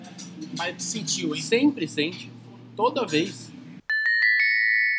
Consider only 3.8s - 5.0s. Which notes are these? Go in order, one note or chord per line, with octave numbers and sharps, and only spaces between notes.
A6
A#6
B6
C#7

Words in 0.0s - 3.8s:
Mas sentiu, hein? Sempre sente, toda vez.